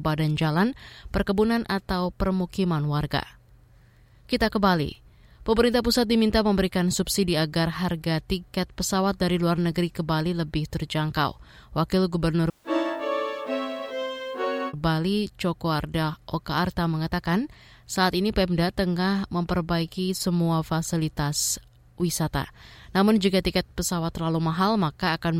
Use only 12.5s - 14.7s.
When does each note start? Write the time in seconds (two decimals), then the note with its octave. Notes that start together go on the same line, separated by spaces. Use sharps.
12.67 C#4 D#4 E4 C#5 D5 A5
12.98 A4 C#5 D5
13.45 C4 C#5 E5
13.89 C5
14.36 C4 F#4 A#4 C#5